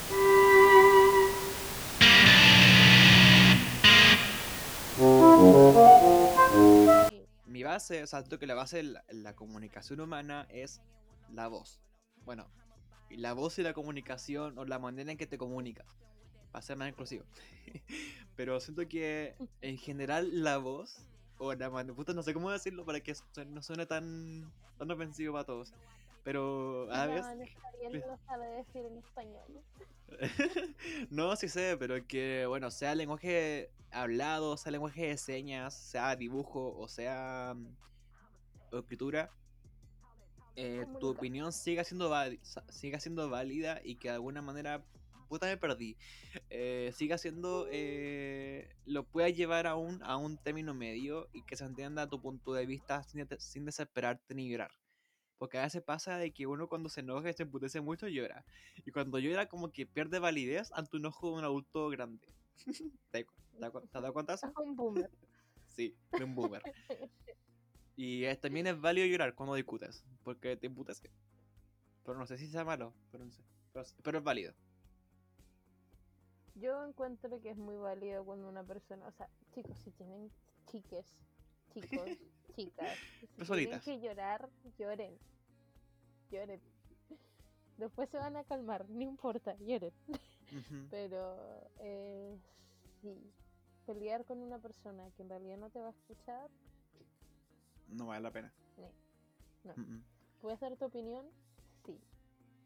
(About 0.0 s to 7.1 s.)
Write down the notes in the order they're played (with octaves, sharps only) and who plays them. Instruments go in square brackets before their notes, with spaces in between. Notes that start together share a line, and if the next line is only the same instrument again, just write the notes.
[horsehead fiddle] G4 B5
[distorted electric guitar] G3 A#3
B1 D4
G#3 A#3
[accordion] C3
E4
F#2
C#3
A#3
F#5
F3
C5
G#2
E5